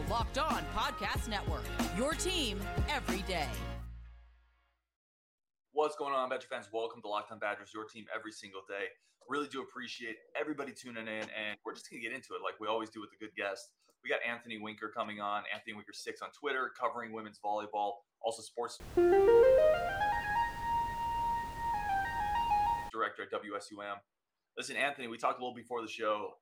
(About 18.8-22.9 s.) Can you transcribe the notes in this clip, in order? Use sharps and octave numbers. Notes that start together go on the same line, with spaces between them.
F4
G4
A#4
C5
D#5
F5
G5
G#5
A#5
G#5
A#5
G#5
G5
A#5
G#5
A#5
G#5
A#5